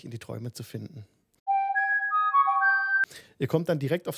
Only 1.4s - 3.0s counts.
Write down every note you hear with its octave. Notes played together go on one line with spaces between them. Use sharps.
G5
G#6
D#6
C#6
G5
G6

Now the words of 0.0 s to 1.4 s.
in die Träume zu finden.